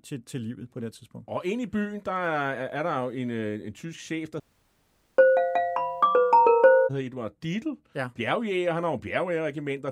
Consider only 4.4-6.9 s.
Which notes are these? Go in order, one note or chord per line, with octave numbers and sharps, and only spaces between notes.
C5
F5
F5
B5
D6
B4
A#5
A#4
C5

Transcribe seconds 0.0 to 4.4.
til, til livet på det tidspunkt. Og inde i byen, der er, er der jo en, øh, en tysk chef, der